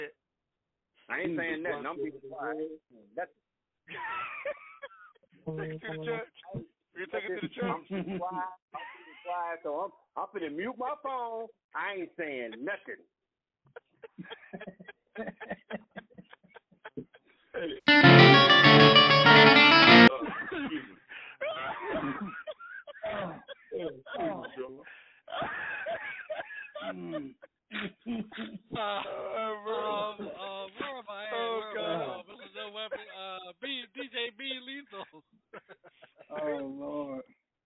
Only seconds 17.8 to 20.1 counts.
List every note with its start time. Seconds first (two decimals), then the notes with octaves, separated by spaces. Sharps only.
17.88 D4
18.03 C#3 F3 A3 F4
18.19 G4
18.34 C#5
18.50 D5
18.64 D3 A3 C#5
18.80 C#5
18.96 D5
19.10 C#5
19.26 D3 A#4
19.30 A3
19.36 D4
19.46 C#4
19.56 D4
19.71 E4
19.82 C#4
19.87 A#2 F3 A#3 D4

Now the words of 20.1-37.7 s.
uh, excuse me. Oh, excuse me, Joe. Uh, um, uh, where am I? Oh, where God. Am I? Uh, Mr. No Weapon. Uh, B, DJ Be Lethal. Oh Lord,